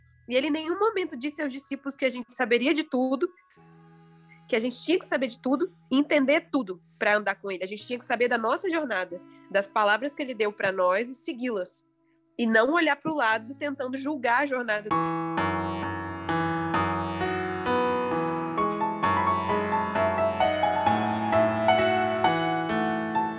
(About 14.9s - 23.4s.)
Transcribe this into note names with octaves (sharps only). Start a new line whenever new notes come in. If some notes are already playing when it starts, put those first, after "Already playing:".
E3 C#6
F#2
F#2
E3
F#2 D#6
F#4
B3
E3
G#3 C#6
A5
F#2 C#6
B5
C#6
G#3 B5
A5
F#2 E5
E5
D#4 F#5
G#5
A5
A2 G#5
A2 E5
F#5
F#4 E5
E3 F#5
A3
A5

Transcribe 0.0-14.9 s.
e ele em nenhum momento disse aos discípulos que a gente saberia de tudo, que a gente tinha que saber de tudo e entender tudo para andar com ele. A gente tinha que saber da nossa jornada, das palavras que ele deu para nós e segui-las. E não olhar para o lado tentando julgar a jornada